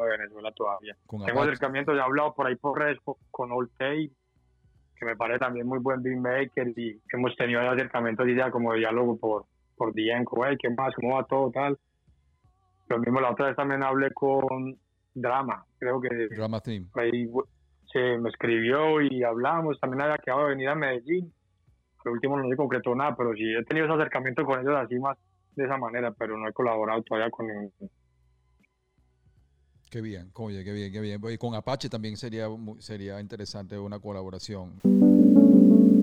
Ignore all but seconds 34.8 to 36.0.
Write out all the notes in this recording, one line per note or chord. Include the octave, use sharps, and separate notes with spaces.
G3 B3
B3 D4
A3 C#4
A3 C#4
G3 B3
A3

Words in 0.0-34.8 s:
de Venezuela todavía. Con Tengo Apache. acercamientos, he hablado por ahí por redes co- con Tape, que me parece también muy buen beatmaker y hemos tenido acercamientos y ya como diálogo por, por DM, "Hey, ¿qué más? ¿Cómo va todo? Tal. Lo mismo la otra vez también hablé con Drama, creo que Drama Theme. ahí se me escribió y hablamos, también había quedado de venir a Medellín. Al último no se concretó nada, pero sí he tenido ese acercamiento con ellos así más de esa manera, pero no he colaborado todavía con ninguno. Qué bien, oye, qué bien, qué bien. Y con Apache también sería sería interesante una colaboración.